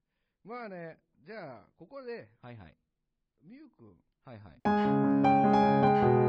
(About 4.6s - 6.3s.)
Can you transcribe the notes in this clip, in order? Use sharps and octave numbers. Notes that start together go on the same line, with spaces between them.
G#3 G#5
C#3
C#3
C#4 G5
G#3
G#5
C#3
G#3 G5
B2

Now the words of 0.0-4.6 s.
まあね、じゃあ、ここで、はいはい。みゆくん、はいはい。